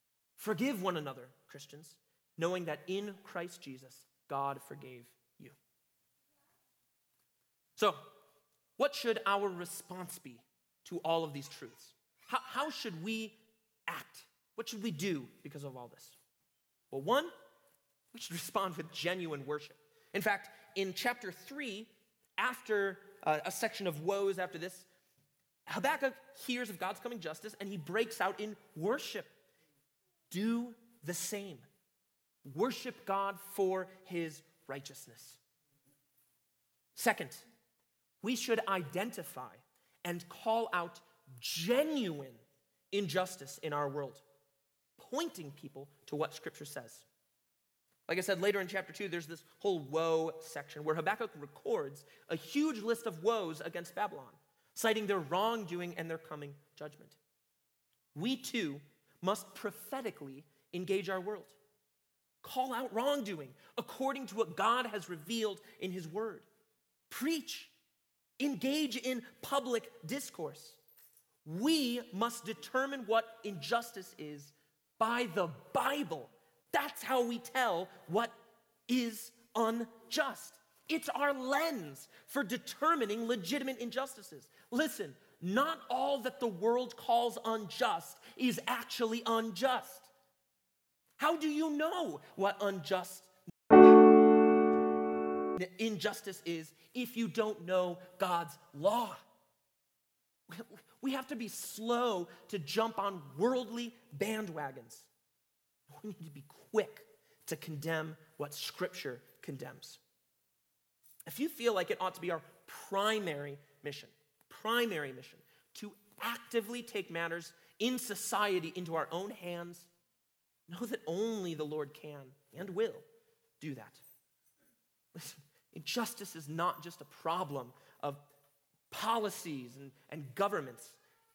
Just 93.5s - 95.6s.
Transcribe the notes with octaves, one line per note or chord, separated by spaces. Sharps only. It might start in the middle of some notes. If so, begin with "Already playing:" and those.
A3 D4 F#4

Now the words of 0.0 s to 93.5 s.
Forgive one another, Christians, knowing that in Christ Jesus, God forgave you. So, what should our response be to all of these truths? How, how should we act? What should we do because of all this? Well, one, we should respond with genuine worship. In fact, in chapter 3, after uh, a section of woes after this, Habakkuk hears of God's coming justice and he breaks out in worship. Do the same. Worship God for his righteousness. Second, we should identify and call out genuine injustice in our world, pointing people to what Scripture says. Like I said, later in chapter 2, there's this whole woe section where Habakkuk records a huge list of woes against Babylon, citing their wrongdoing and their coming judgment. We too must prophetically engage our world, call out wrongdoing according to what God has revealed in His Word, preach, engage in public discourse. We must determine what injustice is by the Bible that's how we tell what is unjust. It's our lens for determining legitimate injustices. Listen, not all that the world calls unjust is actually unjust. How do you know what unjust